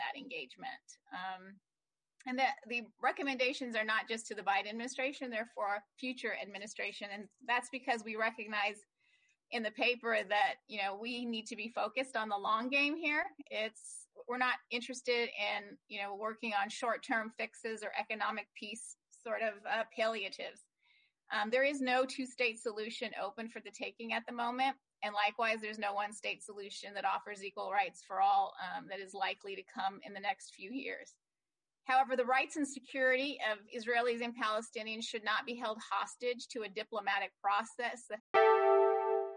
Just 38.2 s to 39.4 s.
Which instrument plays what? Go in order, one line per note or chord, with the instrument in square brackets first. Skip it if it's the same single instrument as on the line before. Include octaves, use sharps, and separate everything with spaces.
[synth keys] G4 A4 E5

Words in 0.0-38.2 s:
that engagement. Um, and that the recommendations are not just to the Biden administration; they're for future administration, and that's because we recognize in the paper that you know we need to be focused on the long game here. It's we're not interested in you know working on short-term fixes or economic peace sort of uh, palliatives. Um, there is no two-state solution open for the taking at the moment and likewise there's no one state solution that offers equal rights for all um, that is likely to come in the next few years However, the rights and security of Israelis and Palestinians should not be held hostage to a diplomatic process that